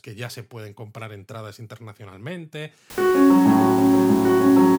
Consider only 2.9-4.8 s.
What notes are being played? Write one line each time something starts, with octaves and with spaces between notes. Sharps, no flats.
F#4
C#4
F#3
A2
F#4
C#4
F#3
A2
F#4
C#4
F#3